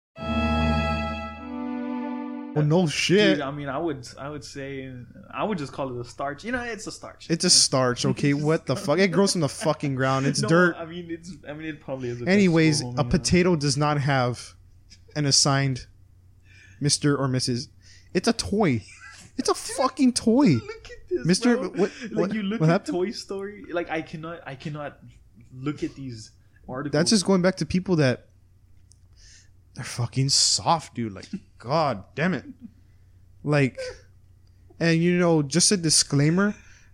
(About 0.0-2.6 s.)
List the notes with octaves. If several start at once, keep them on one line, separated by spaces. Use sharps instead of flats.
D#2 A2 E5 G#5
B3 D4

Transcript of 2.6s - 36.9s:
Well, no shit. Dude, I mean, I would, I would say, I would just call it a starch. You know, it's a starch. it's a starch. Okay, what the fuck? It grows from the fucking ground. It's No, dirt. I mean, it's. I mean, it probably is. A Anyways, vegetable, a potato does not have an assigned Mister or Mrs. It's a toy. It's a fucking toy. Look at this, Mister, bro. what? Like what- you look what at happened? Toy Story. Like I cannot, I cannot look at these articles. That's just going back to people that they're fucking soft, dude. Like, god damn it. Like, and you know, just a disclaimer.